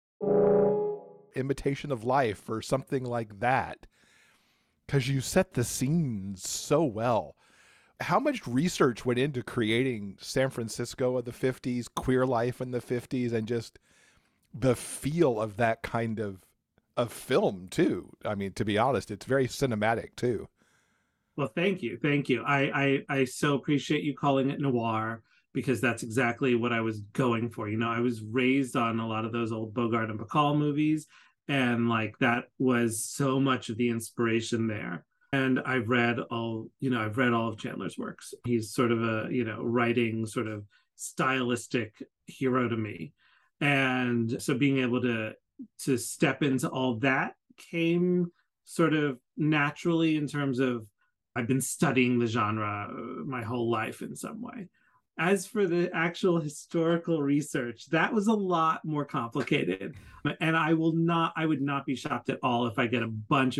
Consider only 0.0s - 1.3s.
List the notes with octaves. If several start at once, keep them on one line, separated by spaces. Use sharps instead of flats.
C#3 E3 G3 G#4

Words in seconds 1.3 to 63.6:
Imitation of Life or something like that. Because you set the scenes so well. How much research went into creating San Francisco of the 50s, queer life in the 50s, and just the feel of that kind of of film too. I mean, to be honest, it's very cinematic too. Well, thank you, thank you. I I, I so appreciate you calling it noir because that's exactly what I was going for. You know, I was raised on a lot of those old Bogart and Bacall movies, and like that was so much of the inspiration there. And I've read all, you know, I've read all of Chandler's works. He's sort of a, you know, writing sort of stylistic hero to me and so being able to to step into all that came sort of naturally in terms of I've been studying the genre uh, my whole life in some way. As for the actual historical research, that was a lot more complicated. And I will not, I would not be shocked at all if I get a bunch